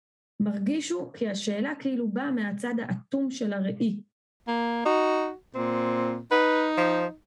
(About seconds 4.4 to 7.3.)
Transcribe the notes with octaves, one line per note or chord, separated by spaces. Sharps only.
A#3
D#4 F#4
A#2 C4
D#4 B4
F3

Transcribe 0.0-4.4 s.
מרגישו כי השאלה כאילו באה מהצד האטום של הראי.